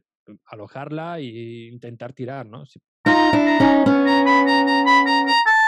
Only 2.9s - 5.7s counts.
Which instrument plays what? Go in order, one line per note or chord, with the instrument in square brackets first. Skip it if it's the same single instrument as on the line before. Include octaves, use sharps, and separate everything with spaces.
[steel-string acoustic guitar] D#4 F4 [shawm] A#5
[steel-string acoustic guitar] D4 E4
[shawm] A#5
[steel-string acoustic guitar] C#4 D#4
B3 C#4
[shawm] A#5
B5
A#5
A#5
B5
A#5
A#5
A5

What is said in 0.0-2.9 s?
alojarla e intentar tirar, ¿no?